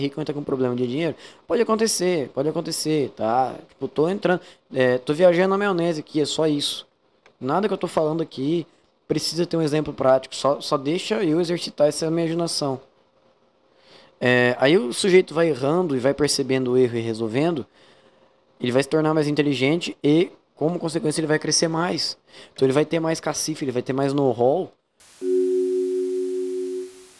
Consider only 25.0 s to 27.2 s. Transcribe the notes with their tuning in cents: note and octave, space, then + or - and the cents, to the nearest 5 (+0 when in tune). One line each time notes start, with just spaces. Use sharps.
C#4 -35 F#4 +0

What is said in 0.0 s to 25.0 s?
rico e entra com problema de dinheiro. Pode acontecer, pode acontecer, tá? Tipo, tô entrando, é, tô viajando na maionese aqui, é só isso. Nada que eu tô falando aqui precisa ter um exemplo prático, só, só deixa eu exercitar essa imaginação. É, aí o sujeito vai errando e vai percebendo o erro e resolvendo, ele vai se tornar mais inteligente e como consequência, ele vai crescer mais. Então ele vai ter mais cacife, ele vai ter mais know-how